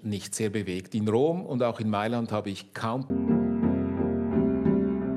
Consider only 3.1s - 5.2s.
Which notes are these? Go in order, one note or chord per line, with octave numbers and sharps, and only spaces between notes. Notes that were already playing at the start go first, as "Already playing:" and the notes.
Already playing: F2 C3 G3 A#3
F2 C3 G3 A#3
F2 C3 G3 A#3
F2 C3 G3 A#3
D2 C3 G3
D2 C3 G3
C3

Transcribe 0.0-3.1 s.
nicht sehr bewegt. In Rom und auch in Mailand habe ich kaum